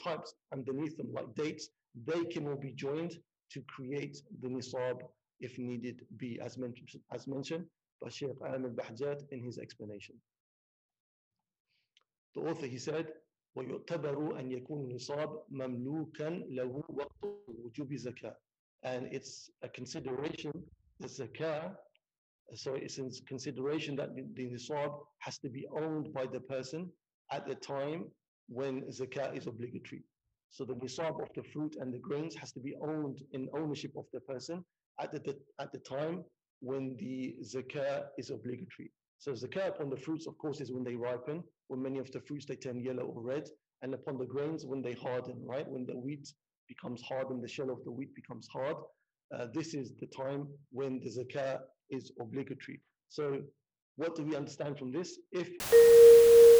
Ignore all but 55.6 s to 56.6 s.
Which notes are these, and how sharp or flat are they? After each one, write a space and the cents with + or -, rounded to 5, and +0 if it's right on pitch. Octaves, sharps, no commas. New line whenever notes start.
A#4 +0